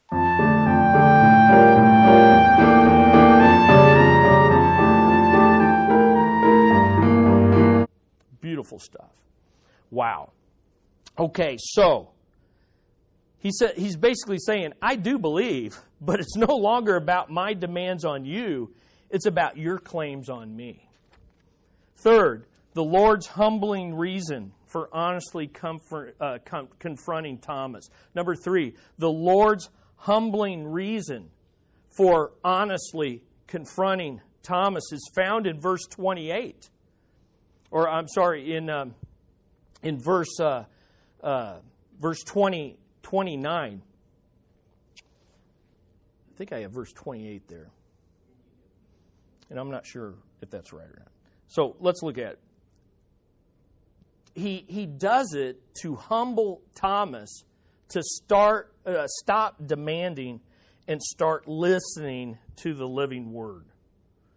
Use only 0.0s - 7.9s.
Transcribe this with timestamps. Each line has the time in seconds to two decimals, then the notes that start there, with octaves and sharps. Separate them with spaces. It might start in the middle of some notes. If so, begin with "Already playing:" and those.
0.12 F2 A5
0.39 D3 A3 D4
0.66 F2 G5
0.94 D3 A3 D4
1.21 A2
1.49 G3 C#4 F4 A#4
1.76 A2 G5
2.03 G3 C#4 F4 A#4
2.32 E2
2.58 E3 A#3 D4 A4
2.86 E2 G5
3.13 E3 A#3 D4 A4
3.40 F2 A5
3.68 C#3 G3 D4
3.95 F2 A#5
4.23 C#3 G3 D4
4.50 F2 A5
4.78 E3 A3 D4 G4
5.06 F2
5.33 E3 A3 D4 G4
5.60 E3 G5
5.88 A3 E4 A#4
6.15 E3 A#5
6.43 A3 E4 A#4
6.70 G2
6.97 E3 A#3
7.26 G2 A#5
7.52 E3 A#3